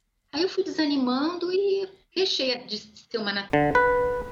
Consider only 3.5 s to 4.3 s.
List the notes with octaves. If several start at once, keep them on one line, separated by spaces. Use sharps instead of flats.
D3
B4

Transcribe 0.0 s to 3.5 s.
Aí eu fui desanimando e deixei de ser uma,